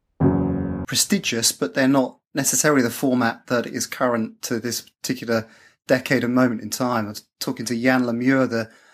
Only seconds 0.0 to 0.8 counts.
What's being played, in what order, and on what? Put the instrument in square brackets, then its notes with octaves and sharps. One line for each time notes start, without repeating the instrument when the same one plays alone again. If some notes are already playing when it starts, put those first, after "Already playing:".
[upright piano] F#1 E2 C#3 F#3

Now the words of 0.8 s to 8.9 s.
prestigious, but they're not necessarily the format that is current to this particular decade and moment in time. I was talking to Yann Le Meur, the